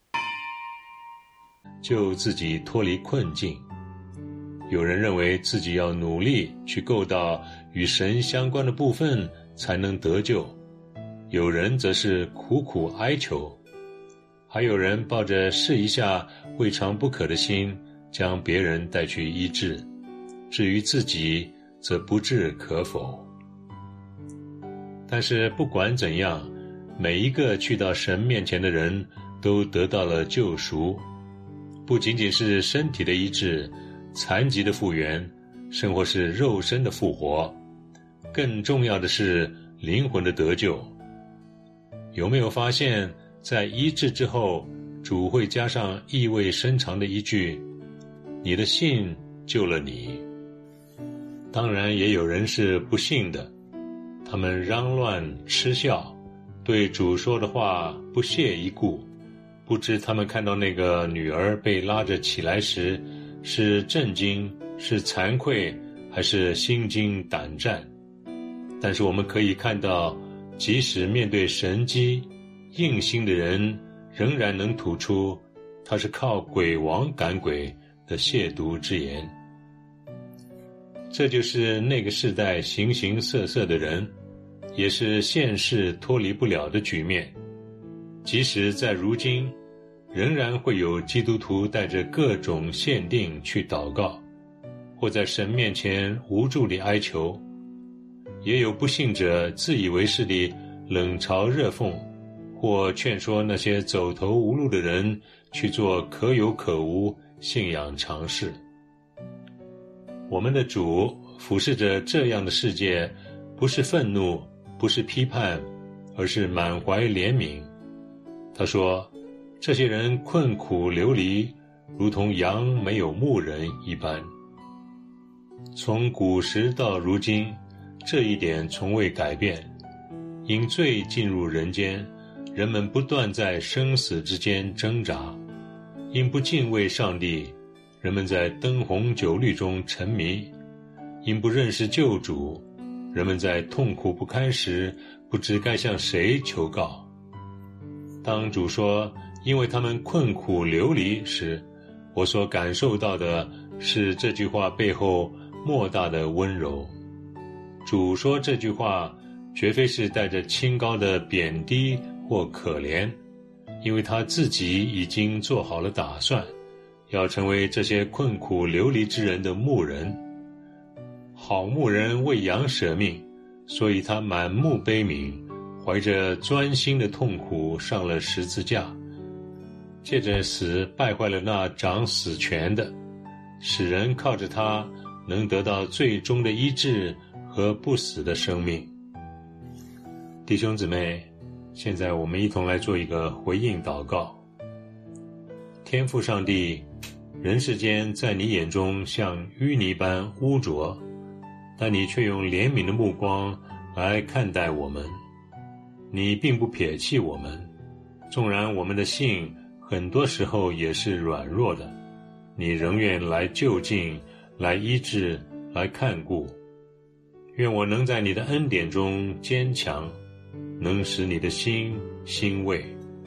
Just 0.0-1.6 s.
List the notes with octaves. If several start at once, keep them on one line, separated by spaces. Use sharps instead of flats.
A#5 C6 A6 D7 D#7 F#7